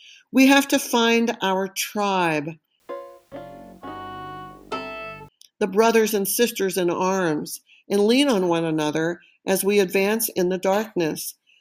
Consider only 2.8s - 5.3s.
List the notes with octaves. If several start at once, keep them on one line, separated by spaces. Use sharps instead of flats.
F4 B4 C#5
F#1 C#4 D4 F4
G1 C#4 D#4 F#4
C4 A4 E5 A#5